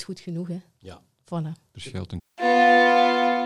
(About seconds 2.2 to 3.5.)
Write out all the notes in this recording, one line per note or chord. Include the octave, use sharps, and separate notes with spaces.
B3 F4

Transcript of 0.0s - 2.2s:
goed genoeg, hè. Ja. Voilà. Er schuilt een